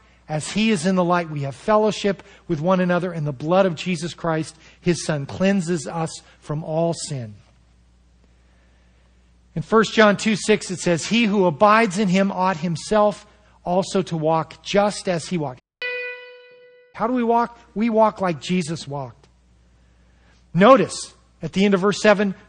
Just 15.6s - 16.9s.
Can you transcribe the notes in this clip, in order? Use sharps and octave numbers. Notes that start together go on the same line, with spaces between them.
B4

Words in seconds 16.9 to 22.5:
How do we walk? We walk like Jesus walked. Notice at the end of verse 7,